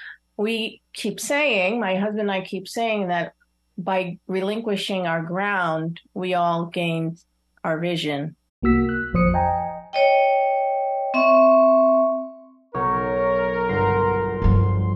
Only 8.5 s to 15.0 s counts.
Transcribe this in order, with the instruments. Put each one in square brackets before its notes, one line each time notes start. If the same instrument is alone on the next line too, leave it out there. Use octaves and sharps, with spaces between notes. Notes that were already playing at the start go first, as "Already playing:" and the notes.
[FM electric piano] C2 A#3 F#4 E6 B6
F#6
A1 F2 F3 C5 D#6 C#7
D#5 G5 G#5 A#5
[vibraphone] C#5 D#5 G5
C4 E5 C#6
[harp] B1 [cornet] A#4 [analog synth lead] C#5
[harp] G1 [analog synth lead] C6
[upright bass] G2 F3